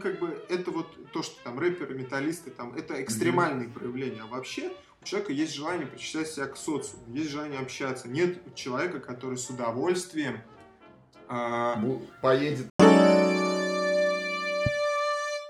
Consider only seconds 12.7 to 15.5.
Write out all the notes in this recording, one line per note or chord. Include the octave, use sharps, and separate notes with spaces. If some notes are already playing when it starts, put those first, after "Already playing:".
F#3 G#3 C#4 D#4 F#4 A4 D5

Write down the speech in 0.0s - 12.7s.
как бы это вот то, что там рэперы, металлисты, там, это экстремальные mm-hmm. проявления. А вообще у человека есть желание причислять себя к социуму, есть желание общаться. Нет человека, который с удовольствием а, поедет